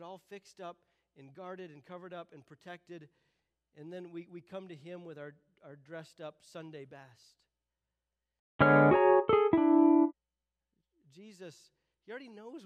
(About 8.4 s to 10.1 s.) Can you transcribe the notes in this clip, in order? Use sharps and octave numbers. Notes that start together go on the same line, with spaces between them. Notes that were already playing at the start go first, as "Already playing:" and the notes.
D3 G#3 B3 C#5 F6
F#4 G#4 C#5 A#5
G#4 A4
D4 E4